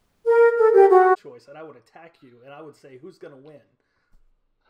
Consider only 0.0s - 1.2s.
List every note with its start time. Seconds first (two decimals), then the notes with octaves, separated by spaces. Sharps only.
0.26 A#4
0.57 A4
0.73 G4
0.90 F#4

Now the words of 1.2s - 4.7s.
choice and I would attack you and I would say who's going to win.